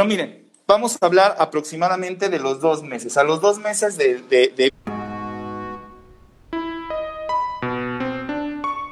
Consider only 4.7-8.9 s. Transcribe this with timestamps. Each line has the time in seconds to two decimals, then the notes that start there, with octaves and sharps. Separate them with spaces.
4.87 G#2 B2 F#4
6.53 E4
6.90 D#5
7.29 B5
7.62 B2
8.00 C4
8.29 D4
8.64 C#6